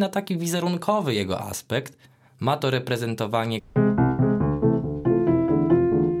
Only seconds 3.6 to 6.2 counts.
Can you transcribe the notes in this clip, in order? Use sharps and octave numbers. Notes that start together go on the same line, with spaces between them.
C3 G#3
C2
C3 G#3
D2
C3 E3 A3
D2
C3 E3 A3 F4
F1 E4
E2 D3 A3 E4
F1 F4
E2 D3 A3